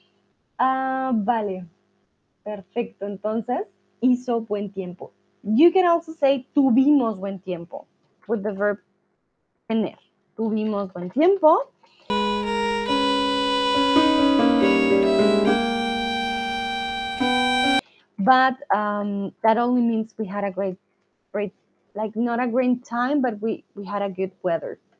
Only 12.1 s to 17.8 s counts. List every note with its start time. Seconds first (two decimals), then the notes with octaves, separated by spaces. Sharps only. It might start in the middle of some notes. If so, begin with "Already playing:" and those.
Already playing: G#3 B4
12.45 A#4
12.88 C#4 B4
13.74 C#4
13.96 D#4
14.18 C#4
14.39 A#3
14.61 G3 C#5
14.90 G3
15.04 E5
15.19 G#3
15.47 A#3 G5
17.20 B3 G5
17.63 C#4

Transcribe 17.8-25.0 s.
but um, that only means we had a great, great, like not a great time, but we, we had a good weather.